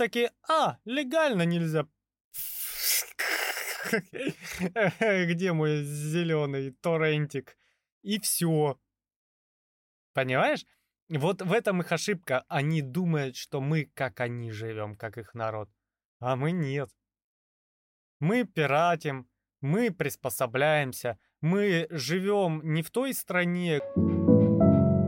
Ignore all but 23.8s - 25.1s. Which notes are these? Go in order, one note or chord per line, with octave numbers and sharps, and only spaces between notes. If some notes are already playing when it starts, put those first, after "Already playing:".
Already playing: C#5
F#2 E3 A3
A2 E3 G#3 B4
F#2 C#3 G#3 E5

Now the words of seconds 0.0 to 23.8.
такие, а, легально нельзя. Где мой зеленый торрентик? И все. Понимаешь? Вот в этом их ошибка. Они думают, что мы, как они, живем, как их народ. А мы нет. Мы пиратим, мы приспособляемся, мы живем не в той стране,